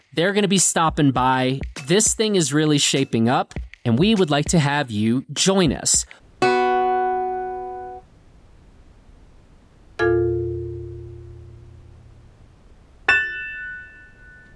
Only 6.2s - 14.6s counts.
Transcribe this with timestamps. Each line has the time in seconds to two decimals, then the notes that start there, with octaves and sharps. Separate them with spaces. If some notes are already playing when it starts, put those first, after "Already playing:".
6.42 B3 F#4
9.99 E2 A#2 F4 A4 F5 G#6
13.08 F#6 A6 E7